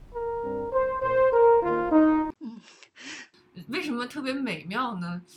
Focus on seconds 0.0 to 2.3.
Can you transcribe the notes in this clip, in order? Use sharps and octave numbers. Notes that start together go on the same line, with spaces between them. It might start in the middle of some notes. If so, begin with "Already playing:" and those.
A#4
G2 G3 C4
C5
A#2 A#3 C5
A#4
D#2 D#3 A#3 F4
D#4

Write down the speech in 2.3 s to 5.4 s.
嗯，为什么特别美妙呢？